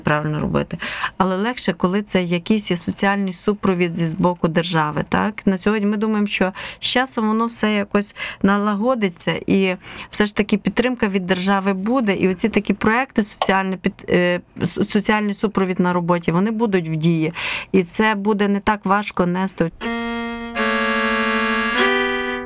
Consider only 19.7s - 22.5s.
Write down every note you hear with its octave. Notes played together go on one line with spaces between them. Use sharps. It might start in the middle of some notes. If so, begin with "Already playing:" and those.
A#3
A3 A#3 C#5
B3 G4